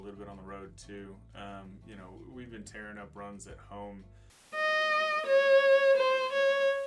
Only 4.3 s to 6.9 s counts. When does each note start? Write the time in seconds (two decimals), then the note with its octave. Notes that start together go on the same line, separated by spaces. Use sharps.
4.55 D#5
5.26 C#5
5.97 C5
6.32 C#5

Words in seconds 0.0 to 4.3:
little bit on the road too. Um, you know, we've been tearing up runs at home,